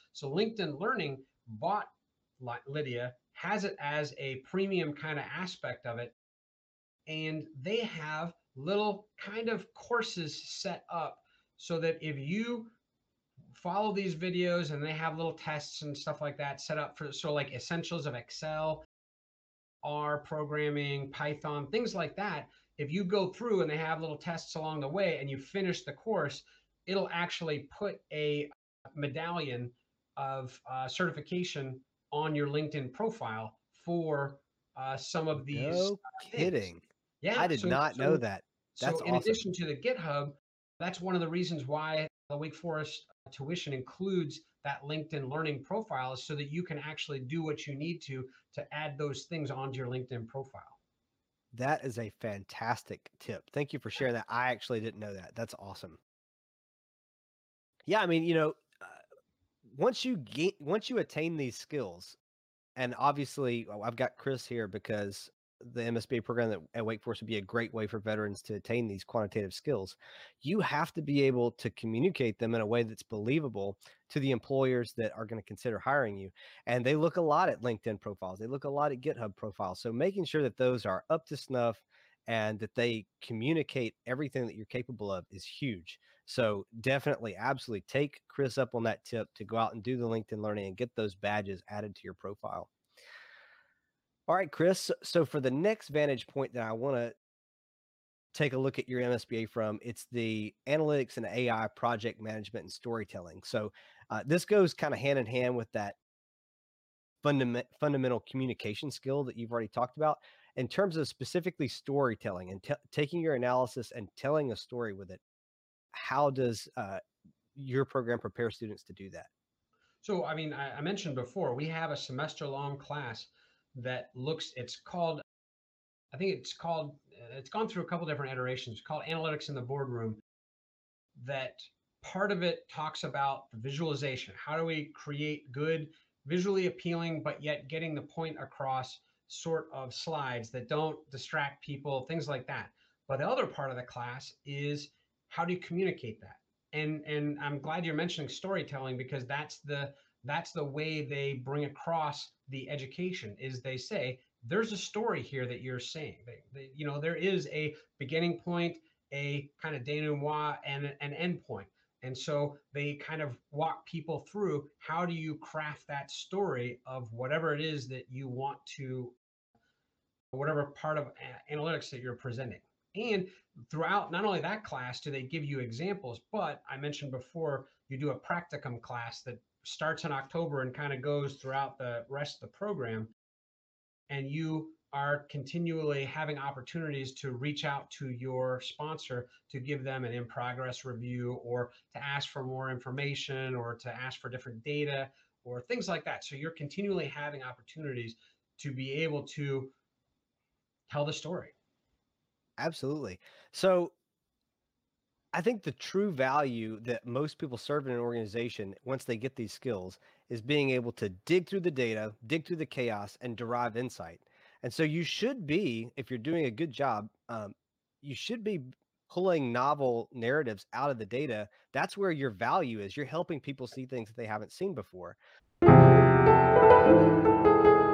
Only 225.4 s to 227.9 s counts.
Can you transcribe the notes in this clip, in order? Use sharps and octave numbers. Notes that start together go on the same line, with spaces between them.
F4
E2 C3 F3 G#4
G#4
A4
B4
A4
B4
G#2 E3 C5
A4
G#4
G#4